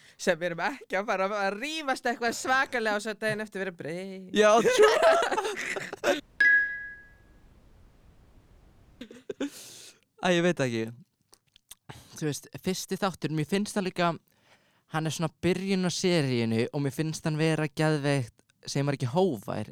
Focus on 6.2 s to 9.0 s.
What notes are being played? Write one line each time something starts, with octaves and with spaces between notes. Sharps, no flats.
G#6 B6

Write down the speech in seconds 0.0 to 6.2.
Sem við erum ekki að fara að rífast eitthvað svakalega Og svo daginn eftir verið breyð Já, true